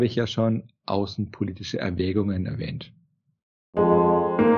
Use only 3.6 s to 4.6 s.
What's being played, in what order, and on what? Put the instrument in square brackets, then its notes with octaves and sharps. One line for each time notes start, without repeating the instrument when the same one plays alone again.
[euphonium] F2 [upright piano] G#3
[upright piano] A#3